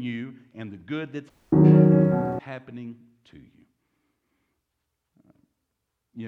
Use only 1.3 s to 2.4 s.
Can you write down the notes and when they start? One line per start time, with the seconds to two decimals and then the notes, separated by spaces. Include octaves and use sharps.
1.52 E2 D#3 F#3
1.72 C#4
1.92 C#4
2.12 B2